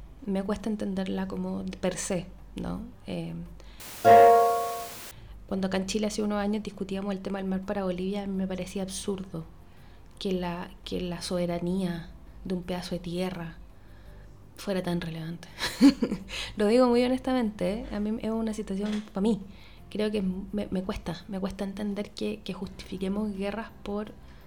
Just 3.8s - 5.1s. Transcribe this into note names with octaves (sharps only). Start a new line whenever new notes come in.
A#4 C5 C#5 F5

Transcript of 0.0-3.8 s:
me cuesta entenderla como per se, ¿no? Em,